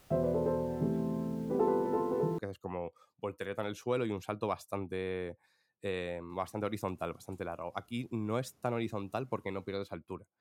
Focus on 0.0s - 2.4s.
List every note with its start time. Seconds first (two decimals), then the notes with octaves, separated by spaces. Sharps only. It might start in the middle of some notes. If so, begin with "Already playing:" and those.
0.10 E2 B2 B3 C5 E5
0.23 B4 D5
0.34 A4 C5
0.46 A4 C5
0.80 C3 E3 A3
1.50 C3 G3 B3 G4 B4
1.59 F4 A4
1.67 G4 B4
1.84 G4 B4
1.93 F4 A4
2.11 G4 B4
2.20 E3 F4 A4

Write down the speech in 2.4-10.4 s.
Que es como voltereta en el suelo y un salto bastante, eh, bastante horizontal, bastante largo. Aquí no es tan horizontal porque no pierdes altura.